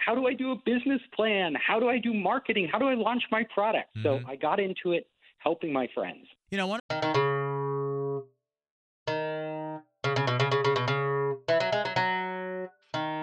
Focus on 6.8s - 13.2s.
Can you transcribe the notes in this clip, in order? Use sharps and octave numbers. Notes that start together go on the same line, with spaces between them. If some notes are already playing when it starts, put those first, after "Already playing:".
D#3
D#3
C#3
D#3
C#3
C#3
B2
C#3
C#3
C#3
B2
C#3
E3
F#3
G#3
F#3
F#3
D#3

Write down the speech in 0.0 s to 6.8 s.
How do I do a business plan? How do I do marketing? How do I launch my product? Mm-hmm. So I got into it helping my friends. You know, one